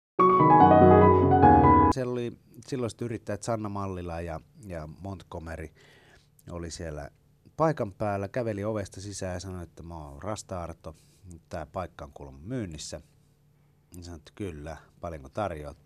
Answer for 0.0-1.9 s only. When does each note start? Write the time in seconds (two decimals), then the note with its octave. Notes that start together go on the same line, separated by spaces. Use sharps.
0.19 F#3 C#6
0.29 C#6
0.39 D#3 B5
0.50 G#5
0.60 F#2 F#5
0.71 D#5
0.81 F#2 F#4
0.91 G#4
1.01 F#3 B5
1.22 C#3
1.31 F#5
1.42 D#2 G#5
1.63 D#2 B5